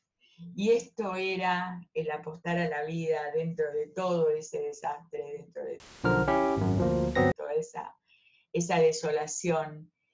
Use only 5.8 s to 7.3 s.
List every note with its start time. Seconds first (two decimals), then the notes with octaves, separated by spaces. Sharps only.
6.04 B1 D3 F3 A#4 F6
6.28 C#4 E4 G4
6.57 G#1 F#2
6.77 D2 F3 A#3
7.15 G1 F#3 B3 C4 A#6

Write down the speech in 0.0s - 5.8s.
Y esto era el apostar a la vida dentro de todo ese desastre, dentro de